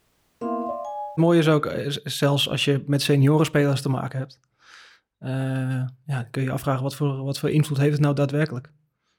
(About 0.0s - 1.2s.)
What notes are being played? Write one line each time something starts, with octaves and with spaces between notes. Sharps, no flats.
A#3 B3 E4 E5 F5 C6
D5
G#5